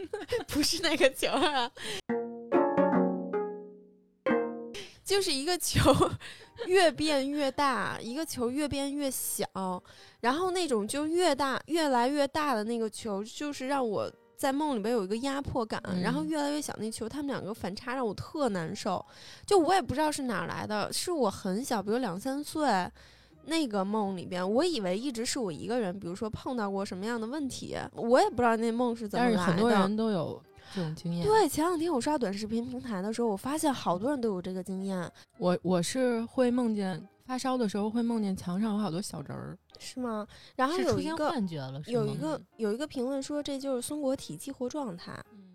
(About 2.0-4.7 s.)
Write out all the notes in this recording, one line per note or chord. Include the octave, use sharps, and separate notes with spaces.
A#3
C#4 D4 F4 A4 C#5
F#3 C#4 D4 C#5
F#3 A#3 C4
G#4
A#3 D#4 C5